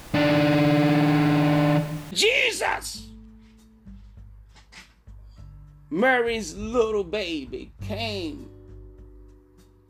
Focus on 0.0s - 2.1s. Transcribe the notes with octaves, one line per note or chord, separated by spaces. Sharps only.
D#3 D4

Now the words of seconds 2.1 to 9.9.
Jesus! Mary's little baby came